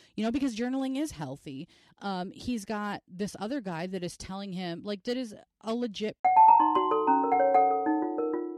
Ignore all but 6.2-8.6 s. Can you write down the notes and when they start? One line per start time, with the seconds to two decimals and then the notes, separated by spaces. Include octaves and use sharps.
6.25 F#5
6.36 A5
6.48 A#5
6.60 D#4 C6
6.75 F#4 C6
6.91 A4 C6
7.07 C#4 A#5
7.24 A#4
7.32 F#5
7.40 C#5
7.54 A4 F#5
7.71 A4
7.86 D#4
8.02 F4
8.18 A#4
8.33 F4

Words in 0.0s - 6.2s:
you know, because journaling is healthy. Um, he's got this other guy that is telling him, like, that is a legit,